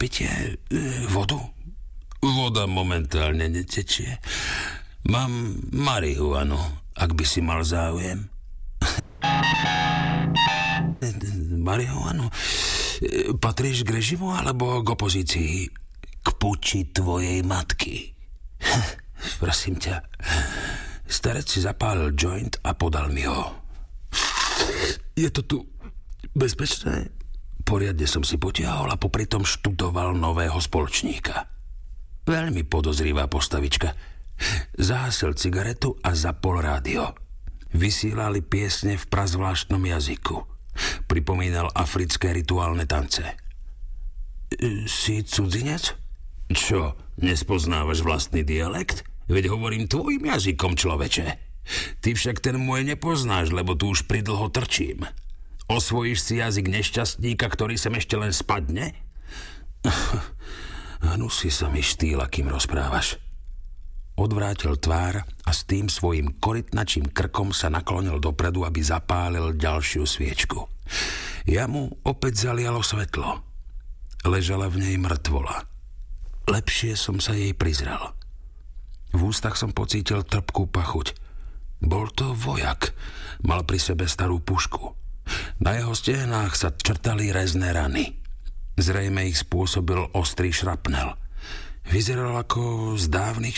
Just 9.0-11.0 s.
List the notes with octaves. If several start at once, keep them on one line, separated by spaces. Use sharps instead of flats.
E2 C#3 G#5
A#5
A5
F#5 G#5
A#5
G5 A5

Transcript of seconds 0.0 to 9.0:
pitie? E, vodu? Voda momentálne netečie. Mám marihuanu, ak by si mal záujem.